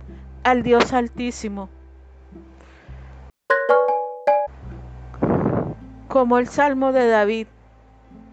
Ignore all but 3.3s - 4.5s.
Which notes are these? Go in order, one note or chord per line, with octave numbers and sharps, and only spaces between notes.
A#4 C#5 C6 F#6 G#6 A#6
B4 D5 G#5 C#6 F6
G#5
D5 G#5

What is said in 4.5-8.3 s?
como el Salmo de David